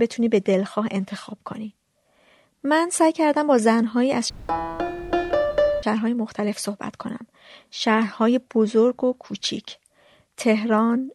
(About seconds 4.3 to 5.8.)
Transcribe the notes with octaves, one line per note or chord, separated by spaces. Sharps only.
E3
F4
F4
D5
D5